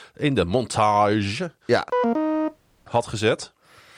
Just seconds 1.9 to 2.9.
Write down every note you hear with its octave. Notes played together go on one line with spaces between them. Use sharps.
B4
A#3
D#4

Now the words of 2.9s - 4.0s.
had gezet.